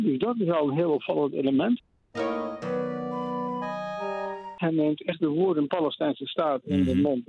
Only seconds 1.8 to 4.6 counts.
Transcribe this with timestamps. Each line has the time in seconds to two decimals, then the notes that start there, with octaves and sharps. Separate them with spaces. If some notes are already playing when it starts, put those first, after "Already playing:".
2.15 A2 A#3 D#4 E4 A#4 C#5 D#5
2.62 D#3 F#3 B3 B4 D5
3.12 B5
3.62 D#5 G#5
4.00 G3 A#5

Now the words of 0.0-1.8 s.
Dus dat is al een heel opvallend element.